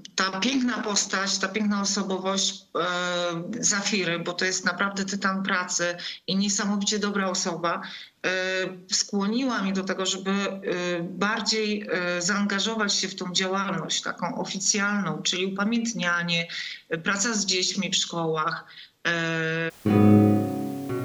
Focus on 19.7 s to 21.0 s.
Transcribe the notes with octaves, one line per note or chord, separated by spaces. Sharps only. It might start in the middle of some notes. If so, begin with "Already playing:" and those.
G#2 C#3 F#3 B3
B2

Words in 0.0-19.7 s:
Ta piękna postać, ta piękna osobowość e, Zafiry, bo to jest naprawdę tytan pracy i niesamowicie dobra osoba, e, skłoniła mnie do tego, żeby e, bardziej e, zaangażować się w tą działalność taką oficjalną, czyli upamiętnianie, e, praca z dziećmi w szkołach, e,